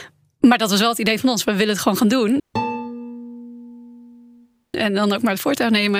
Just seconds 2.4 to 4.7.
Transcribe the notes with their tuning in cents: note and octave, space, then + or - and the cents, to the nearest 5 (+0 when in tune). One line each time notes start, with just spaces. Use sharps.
A#3 +45 A5 +0